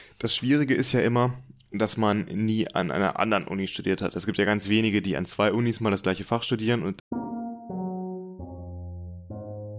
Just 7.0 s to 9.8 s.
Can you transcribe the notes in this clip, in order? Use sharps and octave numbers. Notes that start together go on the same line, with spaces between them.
A#3
F#3
F2
G#2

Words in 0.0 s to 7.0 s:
Das Schwierige ist ja immer, dass man nie an einer anderen Uni studiert hat. Es gibt ja ganz wenige, die an zwei Unis mal das gleiche Fach studieren und